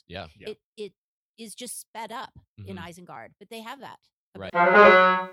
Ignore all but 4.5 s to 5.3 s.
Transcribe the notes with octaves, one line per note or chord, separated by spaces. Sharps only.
F3
F#3
G#3
F#3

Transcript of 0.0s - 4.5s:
Yeah. Yeah. It it is just sped up in Mhm. Isengard, but they have that Right.